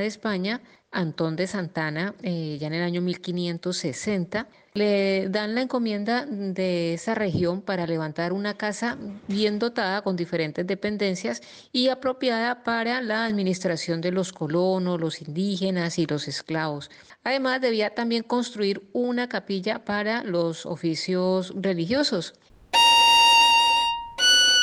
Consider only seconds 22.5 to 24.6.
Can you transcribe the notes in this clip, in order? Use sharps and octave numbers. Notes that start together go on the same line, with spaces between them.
A#5
F#6